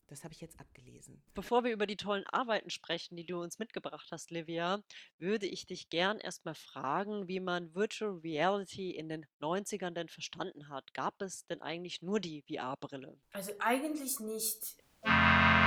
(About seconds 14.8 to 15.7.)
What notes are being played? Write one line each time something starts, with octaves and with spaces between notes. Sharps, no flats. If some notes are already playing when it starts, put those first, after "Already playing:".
F2 C#3 F3 A3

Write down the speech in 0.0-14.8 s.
Das habe ich jetzt abgelesen. Bevor wir über die tollen Arbeiten sprechen, die du uns mitgebracht hast, Livia, würde ich dich gern erstmal fragen, wie man Virtual Reality in den 90ern denn verstanden hat. Gab es denn eigentlich nur die VR-Brille? Also eigentlich nicht.